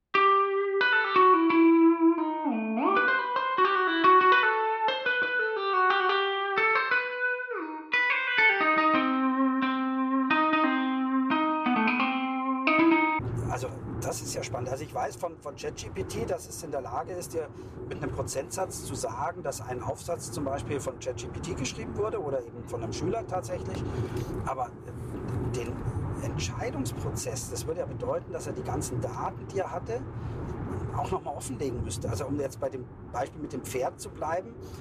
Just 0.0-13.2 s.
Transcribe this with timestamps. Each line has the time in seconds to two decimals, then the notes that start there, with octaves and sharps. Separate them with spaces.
0.15 G4
0.81 B4
0.93 A4
1.04 G4
1.16 F#4
1.34 E4
1.50 E4
2.18 D#4
2.51 A3
2.86 G4
2.97 B4
3.08 C5
3.19 B4
3.36 C5
3.58 F#4
3.65 G4
3.75 F#4
3.87 E4
4.04 F#4
4.21 F#4
4.32 B4
4.43 A4
4.88 C5
5.06 B4
5.23 B4
5.39 A4
5.56 G4
5.73 F#4
5.90 G4
6.00 F#4
6.09 G4
6.58 A4
6.75 C5
6.91 B4
7.59 D#4
7.94 B4
8.10 C5
8.27 B4
8.38 A4
8.49 G4
8.61 D#4
8.78 D#4
8.95 C4
9.62 C4
10.31 D#4
10.53 D#4
10.64 C4
11.31 D#4
11.66 B3
11.76 A3
11.87 B3
12.00 C4
12.67 D#4
12.79 E4
12.91 D#4